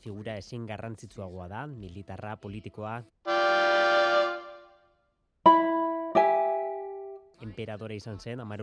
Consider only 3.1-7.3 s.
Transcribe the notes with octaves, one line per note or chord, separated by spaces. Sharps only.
F4 D5 G5
E4 B5
G4 E5 G#5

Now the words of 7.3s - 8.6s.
emperadore izan zen, amar